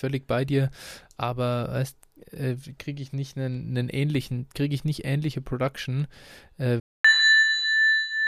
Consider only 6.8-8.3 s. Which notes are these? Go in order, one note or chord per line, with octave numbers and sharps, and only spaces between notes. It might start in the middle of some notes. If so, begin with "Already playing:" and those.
A6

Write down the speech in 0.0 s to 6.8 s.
völlig bei dir. Aber weißt, äh, kriege ich nicht einen, einen ähnlichen, kriege ich nicht ähnliche Production, äh,